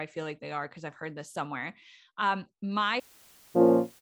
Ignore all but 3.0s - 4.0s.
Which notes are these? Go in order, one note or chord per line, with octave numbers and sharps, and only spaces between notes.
A#2 F3 A#3 C#4 F4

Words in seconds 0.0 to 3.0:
I feel like they are because I've heard this somewhere. Um, my